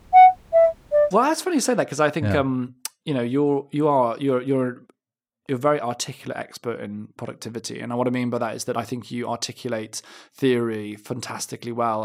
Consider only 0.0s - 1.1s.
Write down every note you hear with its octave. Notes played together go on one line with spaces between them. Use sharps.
F#5
E5
D5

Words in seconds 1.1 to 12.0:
Well, that's funny you say that because I think yeah. um, you know you're you are you're you're you're a very articulate expert in productivity. And what I mean by that is that I think you articulate theory fantastically well.